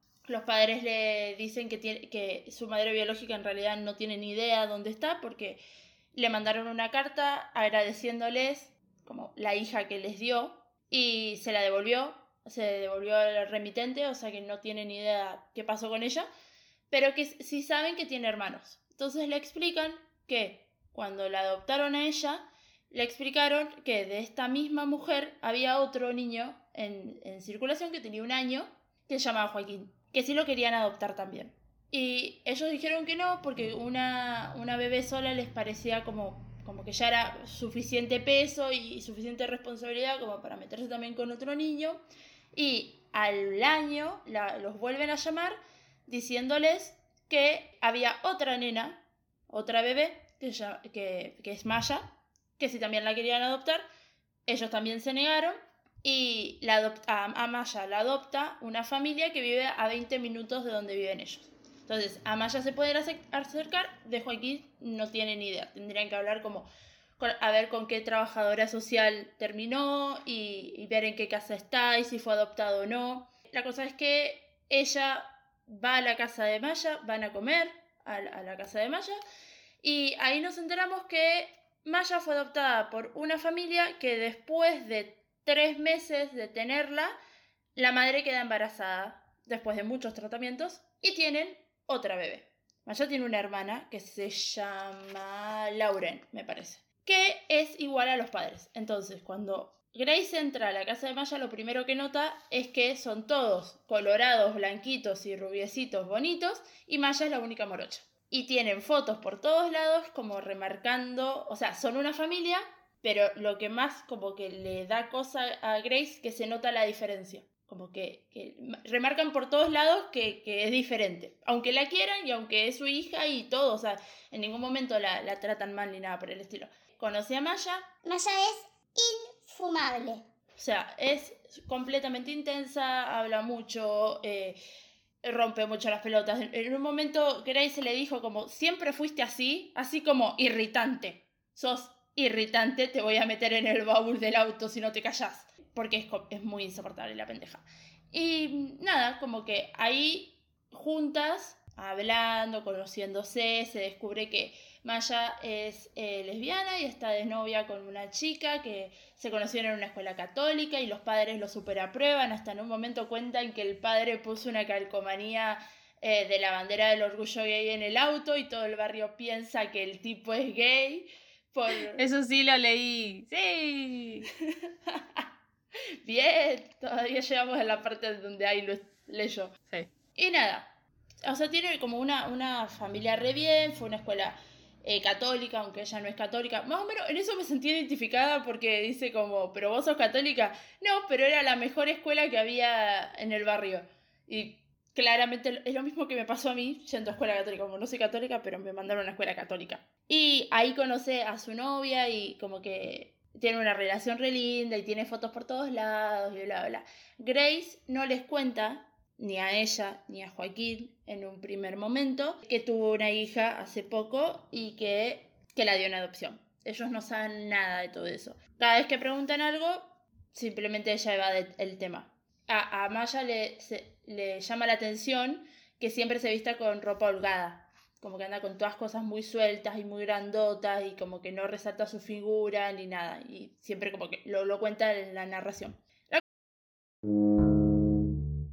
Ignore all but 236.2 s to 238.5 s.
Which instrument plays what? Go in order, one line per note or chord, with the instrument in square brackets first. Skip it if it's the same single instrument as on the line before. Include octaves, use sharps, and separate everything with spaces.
[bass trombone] G#2
[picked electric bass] D2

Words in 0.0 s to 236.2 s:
los padres le dicen que, tiene, que su madre biológica en realidad no tiene ni idea dónde está porque le mandaron una carta agradeciéndoles como la hija que les dio y se la devolvió, se devolvió al remitente, o sea que no tiene ni idea qué pasó con ella, pero que sí saben que tiene hermanos. Entonces le explican que cuando la adoptaron a ella, le explicaron que de esta misma mujer había otro niño en, circulación que tenía un año que se llamaba Joaquín que sí lo querían adoptar también. Y ellos dijeron que no, porque una, una bebé sola les parecía como, como que ya era suficiente peso y suficiente responsabilidad como para meterse también con otro niño. Y al año los vuelven a llamar diciéndoles que había otra nena, otra bebé, que, que, que es Maya, que si también la querían adoptar, ellos también se negaron y la adopta, a Maya la adopta una familia que vive a 20 minutos de donde viven ellos. Entonces, a Maya se puede acercar, de Joaquín no tiene ni idea. Tendrían que hablar como a ver con qué trabajadora social terminó y, ver en qué casa está y si fue adoptado o no. La cosa es que ella va a la casa de Maya, van a comer a la casa de Maya y ahí nos enteramos que Maya fue adoptada por una familia que después de tres meses de tenerla, la madre queda embarazada después de muchos tratamientos y tienen otra bebé. Maya tiene una hermana que se llama Lauren, me parece, que es igual a los padres. Entonces, cuando Grace entra a la casa de Maya, lo primero que nota es que son todos colorados, blanquitos y rubiecitos bonitos, y Maya es la única morocha. Y tienen fotos por todos lados como remarcando, o sea, son una familia, pero lo que más como que le da cosa a Grace que se nota la diferencia. Como que, remarcan por todos lados que, es diferente. Aunque la quieran y aunque es su hija y todo, o sea, en ningún momento la, tratan mal ni nada por el estilo. Conoce a Maya. Maya es infumable. O sea, es completamente intensa, habla mucho, eh, rompe mucho las pelotas. En un momento Grace le dijo como, siempre fuiste así, así como irritante. Sos irritante, te voy a meter en el baúl del auto si no te callas. Porque es, es muy insoportable la pendeja. Y nada, como que ahí juntas, hablando, conociéndose, se descubre que Maya es eh, lesbiana y está de novia con una chica que se conocieron en una escuela católica y los padres lo superaprueban. Hasta en un momento cuentan que el padre puso una calcomanía eh, de la bandera del orgullo gay en el auto y todo el barrio piensa que el tipo es gay. Eso sí lo leí. Sí. Bien, todavía llegamos a la parte donde ahí lo leyó. Sí. Y nada. O sea, tiene como una, una familia re bien, fue una escuela eh, católica, aunque ella no es católica. Más o menos en eso me sentí identificada porque dice como, pero vos sos católica. No, pero era la mejor escuela que había en el barrio. Y claramente es lo mismo que me pasó a mí yendo a escuela católica. Como no soy católica, pero me mandaron a una escuela católica. Y ahí conoce a su novia y como que tiene una relación re linda y tiene fotos por todos lados y bla, bla. Grace no les cuenta ni a ella ni a Joaquín en un primer momento, que tuvo una hija hace poco y que, que la dio en adopción. Ellos no saben nada de todo eso. Cada vez que preguntan algo, simplemente ella evade el tema. A, a Maya le, se- le llama la atención que siempre se vista con ropa holgada. Como que anda con todas cosas muy sueltas y muy grandotas y como que no resalta su figura ni nada. Y siempre como que lo, lo cuenta en la narración. La